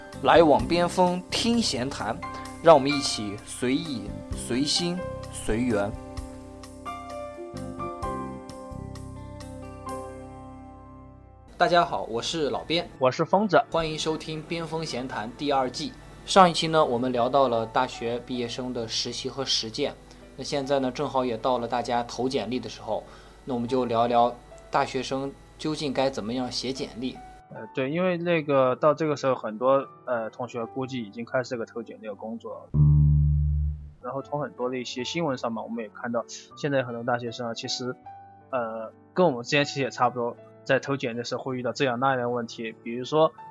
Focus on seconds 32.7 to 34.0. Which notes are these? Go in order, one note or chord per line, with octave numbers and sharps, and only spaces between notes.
D2